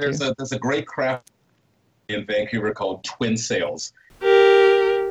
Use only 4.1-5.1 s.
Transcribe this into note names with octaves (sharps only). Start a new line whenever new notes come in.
G4 A#4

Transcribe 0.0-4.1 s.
there's too? a there's a great craft in Vancouver called Twin Sails,